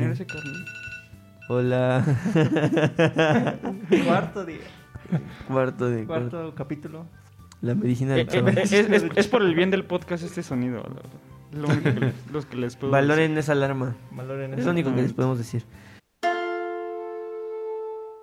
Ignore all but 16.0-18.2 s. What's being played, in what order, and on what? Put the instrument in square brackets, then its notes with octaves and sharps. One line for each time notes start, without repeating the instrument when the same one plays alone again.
[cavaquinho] F4 [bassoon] A4